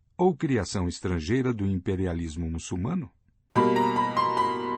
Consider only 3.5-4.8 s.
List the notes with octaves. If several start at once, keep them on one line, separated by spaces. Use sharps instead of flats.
B2 G3 A#3 B5
A#5
B5
C6
B5